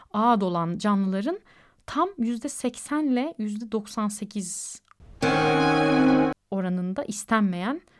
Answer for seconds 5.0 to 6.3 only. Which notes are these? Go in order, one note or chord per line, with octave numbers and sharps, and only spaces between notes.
D#3 C4 C#4 F#5 G#5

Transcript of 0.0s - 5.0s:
ağa dolan canlıların tam yüzde seksen ile yüzde doksan sekiz